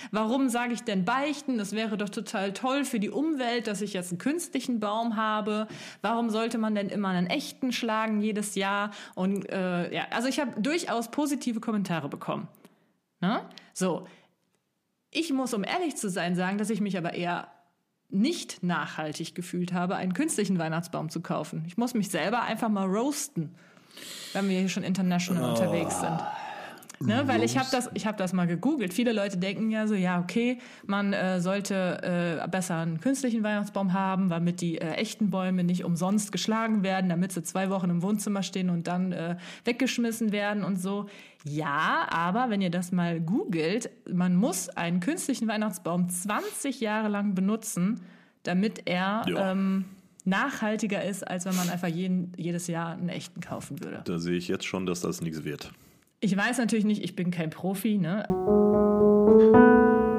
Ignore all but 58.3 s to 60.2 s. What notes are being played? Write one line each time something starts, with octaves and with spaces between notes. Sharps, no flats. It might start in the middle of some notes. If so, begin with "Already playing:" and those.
Already playing: F#3
G#3
G#3
G#3
A3
B3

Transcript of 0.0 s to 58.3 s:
warum sage ich denn beichten? Das wäre doch total toll für die Umwelt, dass ich jetzt einen künstlichen Baum habe. Warum sollte man denn immer einen echten schlagen jedes Jahr? Und äh, ja, also ich habe durchaus positive Kommentare bekommen. Ne? So, ich muss, um ehrlich zu sein, sagen, dass ich mich aber eher nicht nachhaltig gefühlt habe, einen künstlichen Weihnachtsbaum zu kaufen. Ich muss mich selber einfach mal roasten, wenn wir hier schon international unterwegs sind. Ne, weil ich habe das, ich habe das mal gegoogelt. Viele Leute denken ja so, ja okay, man äh, sollte äh, besser einen künstlichen Weihnachtsbaum haben, damit die äh, echten Bäume nicht umsonst geschlagen werden, damit sie zwei Wochen im Wohnzimmer stehen und dann äh, weggeschmissen werden und so. Ja, aber wenn ihr das mal googelt, man muss einen künstlichen Weihnachtsbaum 20 Jahre lang benutzen, damit er Ja. ähm, nachhaltiger ist, als wenn man einfach jeden, jedes Jahr einen echten kaufen würde. Da sehe ich jetzt schon, dass das nichts wird. Ich weiß natürlich nicht, ich bin kein Profi, ne?